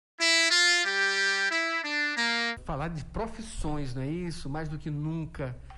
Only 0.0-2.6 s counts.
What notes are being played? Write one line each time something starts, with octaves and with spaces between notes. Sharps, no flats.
E4
F4
G3 G4
E4
D4
A#3